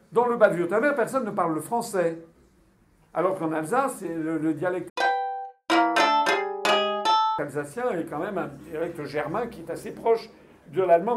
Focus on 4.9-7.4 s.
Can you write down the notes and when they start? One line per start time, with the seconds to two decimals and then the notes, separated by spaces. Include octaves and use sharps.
4.97 B4 G5
5.70 E3 A#3 E4
5.96 A3 D4 A4
6.26 G3 G#4
6.65 G#3 G4 G#4
7.05 A4